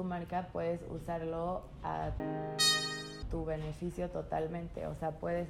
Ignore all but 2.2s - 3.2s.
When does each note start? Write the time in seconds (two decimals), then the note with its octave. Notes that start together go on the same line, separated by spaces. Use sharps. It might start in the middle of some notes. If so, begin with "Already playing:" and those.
Already playing: C3 D#3 G#3 D#4
2.59 D#5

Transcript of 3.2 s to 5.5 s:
tu beneficio totalmente, o sea, puedes